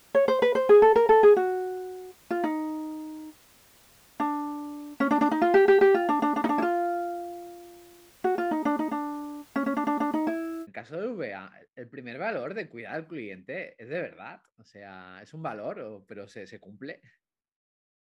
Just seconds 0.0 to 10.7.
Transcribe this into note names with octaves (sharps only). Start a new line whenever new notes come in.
C#5
C5
B4
C5
G#4
A4
A#4
A4
G#4
F#4
F4
D#4
D4
C#4
D4
D4
D#4
F4
G4
G4
G4
F4
D4
D4
D4
D#4
D4
E4
F4
F#4
F4
D#4
D4
D#4
D4
C#4
C#4
D4
D4
D4
D#4
E4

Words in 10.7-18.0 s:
el caso de VA, el primer valor de cuidar al cliente es de verdad. O sea, es un valor, pero se, cumple.